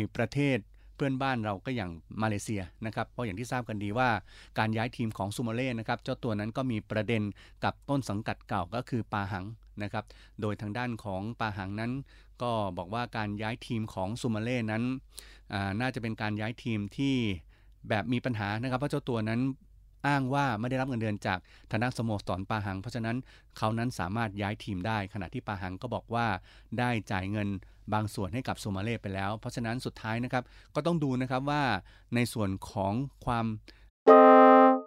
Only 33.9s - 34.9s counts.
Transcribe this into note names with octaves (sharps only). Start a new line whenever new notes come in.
C4 A4 D#5 D#6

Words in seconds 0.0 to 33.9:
ประเทศเพื่อนบ้านเราก็อย่างมาเลเซียนะครับเพราะอย่างที่ทราบกันดีว่าการย้ายทีมของซูมาเล่นะครับเจ้าตัวนั้นก็มีประเด็นกับต้นสังกัดเก่าก็คือปาหังนะครับโดยทางด้านของปาหังนั้นก็บอกว่าการย้ายทีมของซูมาเล่นั้นน่าจะเป็นการย้ายทีมที่แบบมีปัญหานะครับเพราะเจ้าตัวนั้นอ้างว่าไม่ได้รับเงินเดือนจากทางด้านสโมสรปาหัง เพราะฉะนั้นเขานั้นสามารถย้ายทีมได้ ขณะที่ปาหังก็บอกว่าได้จ่ายเงินบางส่วนให้กับโซมาเล่ไปแล้ว เพราะฉะนั้นสุดท้ายนะครับก็ต้องดูนะครับว่าในส่วนของความ